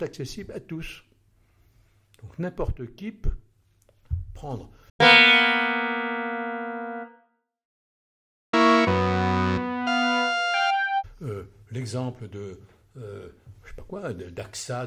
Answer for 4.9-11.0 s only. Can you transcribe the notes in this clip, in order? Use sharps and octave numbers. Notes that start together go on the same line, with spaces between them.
A#3 B3
A#3 E4 C#6
F#2 B3
F5
G5